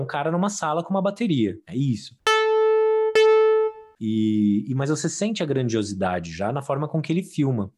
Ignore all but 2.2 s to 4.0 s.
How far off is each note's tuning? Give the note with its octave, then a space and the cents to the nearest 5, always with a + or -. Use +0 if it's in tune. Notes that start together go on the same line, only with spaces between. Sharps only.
A4 -10
A4 -10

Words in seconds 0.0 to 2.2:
um cara numa sala com uma bateria, é isso.